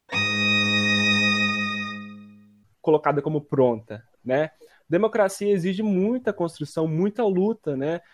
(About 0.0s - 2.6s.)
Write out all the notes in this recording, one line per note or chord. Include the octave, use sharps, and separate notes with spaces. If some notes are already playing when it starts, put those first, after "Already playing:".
G#2 D#6 A#6